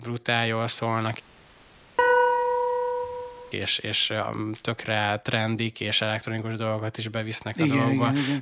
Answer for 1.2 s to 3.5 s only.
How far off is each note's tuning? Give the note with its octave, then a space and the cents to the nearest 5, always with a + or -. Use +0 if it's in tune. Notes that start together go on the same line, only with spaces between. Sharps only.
B4 +0 A#5 +45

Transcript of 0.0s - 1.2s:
brutál jól szólnak,